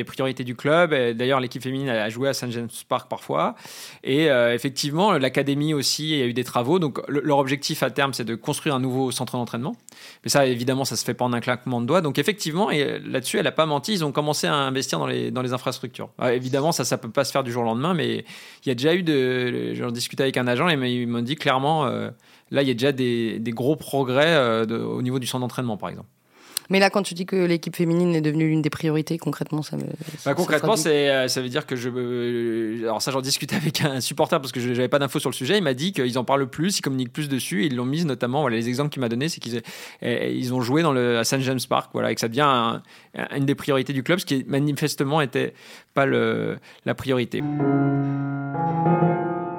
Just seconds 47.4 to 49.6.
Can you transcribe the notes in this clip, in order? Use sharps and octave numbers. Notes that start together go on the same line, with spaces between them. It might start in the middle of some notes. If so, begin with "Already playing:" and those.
Already playing: D3
C#3
E3
E3
F3
F3